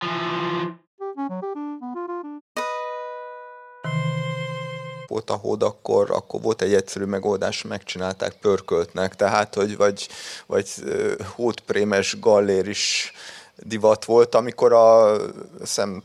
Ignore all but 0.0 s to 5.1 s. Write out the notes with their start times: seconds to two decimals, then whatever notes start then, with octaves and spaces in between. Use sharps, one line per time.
0.02 E3 F3
1.00 G4
1.17 C#4
1.29 F#3
1.42 G4
1.55 D4
1.82 B3
1.95 F4
2.08 F4
2.24 D4
2.57 B4 D#5
3.84 C3 D#3 E3 C5 C6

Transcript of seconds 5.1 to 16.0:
volt a hód, akkor, akkor volt egy egyszerű megoldás, megcsinálták pörköltnek, tehát hogy vagy, vagy hódprémes gallér is divat volt, amikor a szem